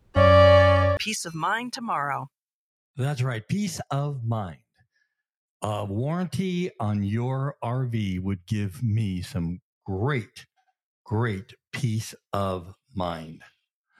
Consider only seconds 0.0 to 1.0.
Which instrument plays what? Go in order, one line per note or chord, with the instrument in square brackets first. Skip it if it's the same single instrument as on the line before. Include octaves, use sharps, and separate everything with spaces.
[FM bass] F#2 [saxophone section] C#4 C#5 [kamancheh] D5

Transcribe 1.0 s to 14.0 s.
peace of mind tomorrow. That's right. Peace of mind. A warranty on your RV would give me some great, great peace of mind.